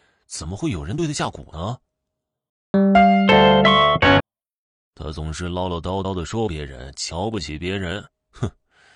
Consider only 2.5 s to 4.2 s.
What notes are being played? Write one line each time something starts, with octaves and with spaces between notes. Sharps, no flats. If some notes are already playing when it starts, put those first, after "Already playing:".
G3
F5
D2 A4 C5 A5
E5 C6 C#6
G1 C#4 F#4 C#5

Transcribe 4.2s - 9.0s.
他总是唠唠叨叨的说别人瞧不起别人，哼，